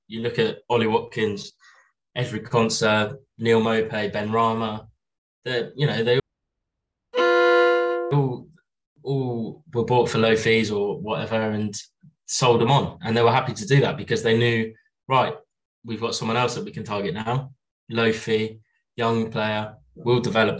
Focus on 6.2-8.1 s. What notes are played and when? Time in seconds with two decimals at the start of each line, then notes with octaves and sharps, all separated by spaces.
7.14 F4 B4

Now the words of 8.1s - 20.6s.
all all were bought for low fees or whatever, and sold them on. And they were happy to do that because they knew, right, we've got someone else that we can target now, low fee, young player. We'll develop